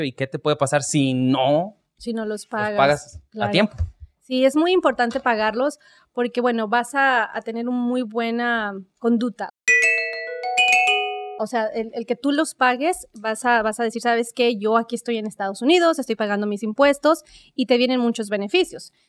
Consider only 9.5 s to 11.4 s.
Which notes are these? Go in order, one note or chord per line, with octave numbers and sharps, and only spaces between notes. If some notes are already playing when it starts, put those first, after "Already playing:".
A#4 B6 D#7
E5 C#7 E7
E5
E5
B4
F#5
F#5 D#7 F#7
D#7
F#5 C#7 E7
G#4 D#7 F#7